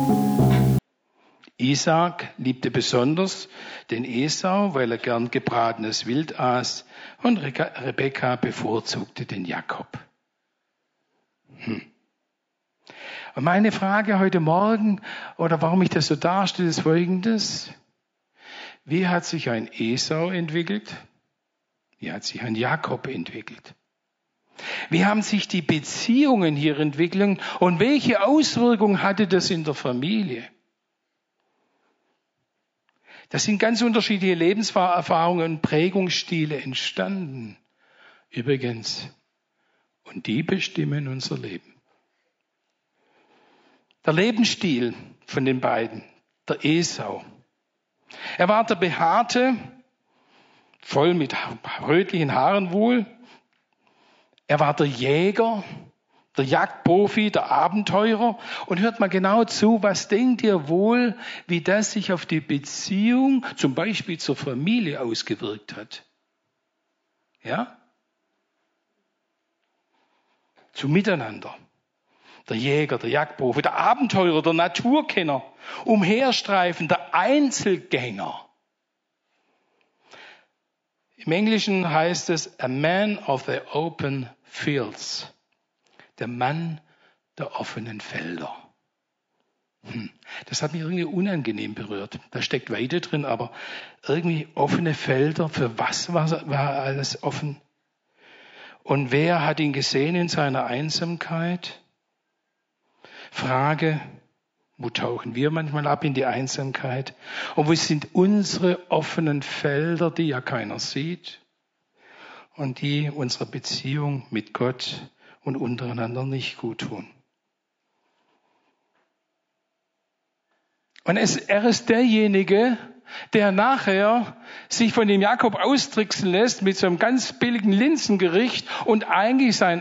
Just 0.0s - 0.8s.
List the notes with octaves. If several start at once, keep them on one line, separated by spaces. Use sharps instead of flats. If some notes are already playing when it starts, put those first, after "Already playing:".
Already playing: C#3 C4 G#5
G#3 F#5
C2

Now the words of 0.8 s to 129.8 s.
Isaac liebte besonders den Esau, weil er gern gebratenes Wild aß, und Rebekka bevorzugte den Jakob. Hm. Und meine Frage heute Morgen, oder warum ich das so darstelle, ist folgendes. Wie hat sich ein Esau entwickelt? Wie hat sich ein Jakob entwickelt? Wie haben sich die Beziehungen hier entwickelt und welche Auswirkungen hatte das in der Familie? Das sind ganz unterschiedliche Lebenserfahrungen und Prägungsstile entstanden. Übrigens. Und die bestimmen unser Leben. Der Lebensstil von den beiden, der Esau. Er war der Behaarte, voll mit rötlichen Haaren wohl. Er war der Jäger, der Jagdprofi, der Abenteurer. Und hört mal genau zu, was denkt ihr wohl, wie das sich auf die Beziehung zum Beispiel zur Familie ausgewirkt hat? Ja? Zum Miteinander. Der Jäger, der Jagdprofi, der Abenteurer, der Naturkenner, Umherstreifen, der Einzelgänger. Im Englischen heißt es a man of the open fields der Mann der offenen Felder. Hm. Das hat mich irgendwie unangenehm berührt. Da steckt Weite drin, aber irgendwie offene Felder. Für was war, war alles offen? Und wer hat ihn gesehen in seiner Einsamkeit? Frage, wo tauchen wir manchmal ab in die Einsamkeit? Und wo sind unsere offenen Felder, die ja keiner sieht? Und die unsere Beziehung mit Gott und untereinander nicht gut tun. Und es, er ist derjenige, der nachher sich von dem Jakob austricksen lässt mit so einem ganz billigen Linsengericht und eigentlich sein